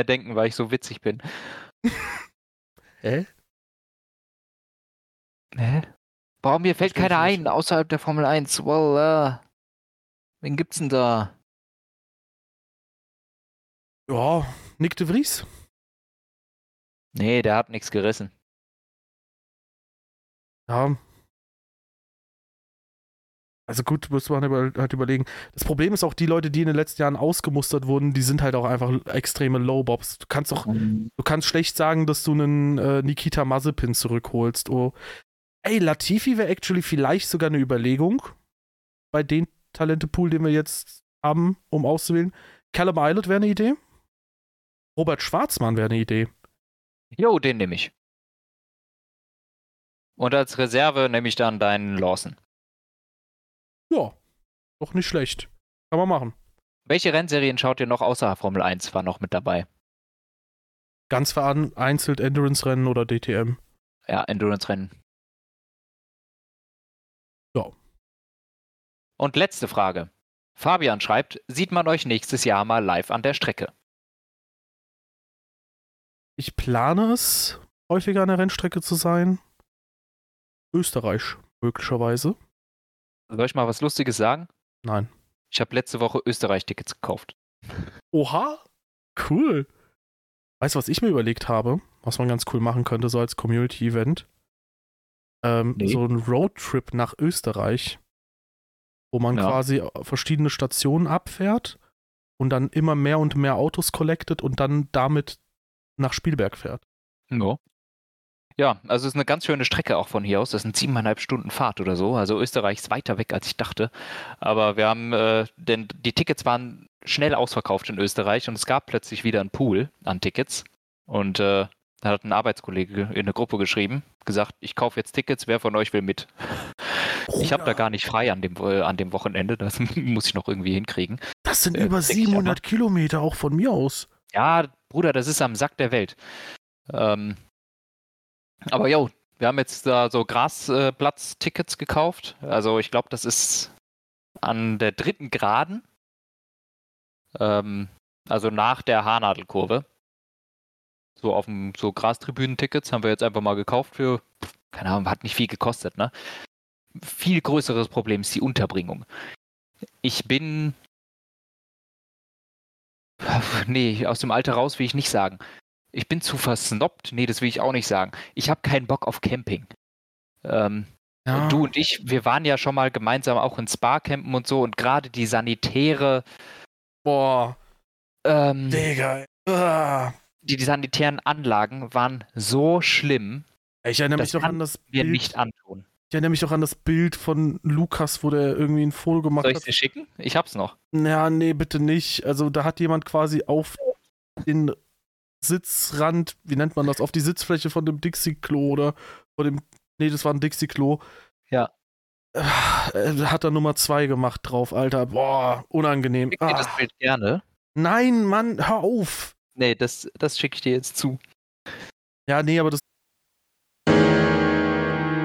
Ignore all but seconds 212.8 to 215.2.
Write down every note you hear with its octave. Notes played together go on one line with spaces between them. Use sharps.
E2 A2 D#3 E3